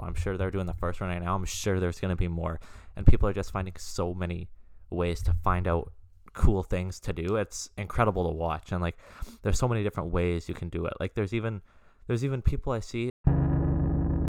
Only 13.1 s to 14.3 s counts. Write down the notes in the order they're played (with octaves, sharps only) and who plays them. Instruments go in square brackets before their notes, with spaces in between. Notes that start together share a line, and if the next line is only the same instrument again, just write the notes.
[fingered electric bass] F1 C#2 C#3 E3